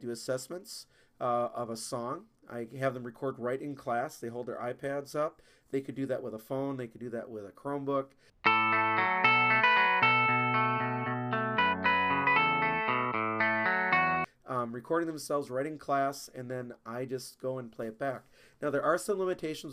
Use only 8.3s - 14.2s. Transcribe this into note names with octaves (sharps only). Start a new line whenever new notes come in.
A2 A4
A3
F#3
B2 A4
A3
B4
F#3
B2 A4
B2
A3
B2
B2
A3
F#2 B4
F#3 B4
C#3
B4
E2 A4
A3
B2
A2
A3
F#3
E2 F#4